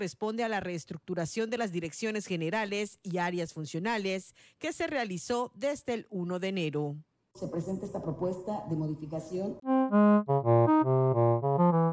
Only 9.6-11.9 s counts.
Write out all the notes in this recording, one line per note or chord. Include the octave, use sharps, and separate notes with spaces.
C4
G#3
C#3
A#2
D#4
C3
A#2
C#3
F3
E3